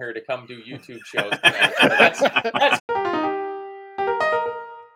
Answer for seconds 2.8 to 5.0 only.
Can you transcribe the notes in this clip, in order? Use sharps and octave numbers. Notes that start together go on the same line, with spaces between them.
A#4
G4
F4
D#4
G4
G4
A#4
D#5
A#4
A#4